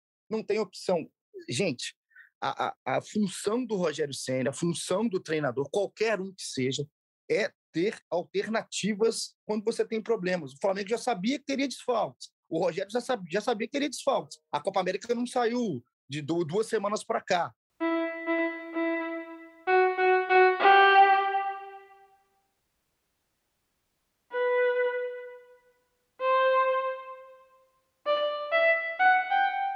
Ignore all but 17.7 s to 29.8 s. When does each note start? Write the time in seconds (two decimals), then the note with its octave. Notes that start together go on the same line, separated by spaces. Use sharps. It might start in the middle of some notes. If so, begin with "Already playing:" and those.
17.81 E4
18.27 E4
18.74 E4
19.67 F#4
19.98 F#4
20.29 F#4
20.60 G4
24.33 B4
26.20 C5
28.06 D5
28.52 E5
28.99 F#5
29.31 G5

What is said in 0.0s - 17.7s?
não tem opção. Gente, a, a, a função do Rogério Senna, a função do treinador, qualquer um que seja, é ter alternativas quando você tem problemas. O Flamengo já sabia que teria desfalques. O Rogério já sabia, já sabia que teria desfalques. A Copa América não saiu de duas semanas para cá.